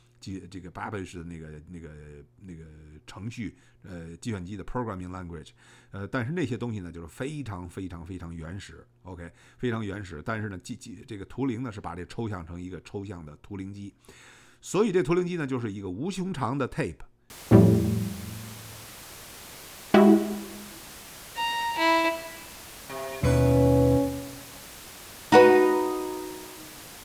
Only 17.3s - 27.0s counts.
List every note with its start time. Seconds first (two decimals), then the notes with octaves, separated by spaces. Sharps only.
17.51 F2 A2 G3
19.94 G#3 E4 F#4 G4
21.36 A#5
21.78 E4
22.89 C3
23.23 D#2 B2 C#4 E4 B4
25.32 D#4 F#4 B4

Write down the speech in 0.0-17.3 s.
计这个 babash 的那个那个 那个 程序，呃，计算机的 programming language，呃，但是那些东西呢，就是非常非常非常原始，OK，非常原始。但是呢，计计这个图灵呢，是把这抽象成一个抽象的图灵机，所以这图灵机呢，就是一个无穷长的 tape，